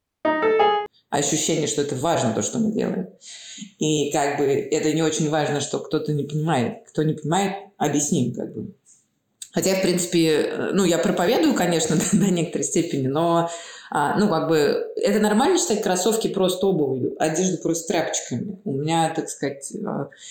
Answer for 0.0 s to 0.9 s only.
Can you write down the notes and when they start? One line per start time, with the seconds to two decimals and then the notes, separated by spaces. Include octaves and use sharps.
0.25 D#4
0.42 A4
0.59 G#4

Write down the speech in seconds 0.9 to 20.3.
ощущение, что это важно, то, что мы делаем. И как бы это не очень важно, что кто-то не понимает. Кто не понимает, объясним как бы. Хотя, в принципе, э, ну, я проповедую, конечно, до, до некоторой степени, но, а, ну, как бы, это нормально считать кроссовки просто обувью, одежду просто тряпочками. У меня, так сказать, э,